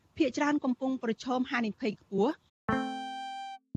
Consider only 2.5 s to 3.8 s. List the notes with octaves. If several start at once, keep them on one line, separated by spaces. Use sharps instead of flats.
A3 C4 G5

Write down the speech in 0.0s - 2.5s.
ភ្នាក់ច្រើនកំពុងប្រឈមហានិភ័យខ្ពស់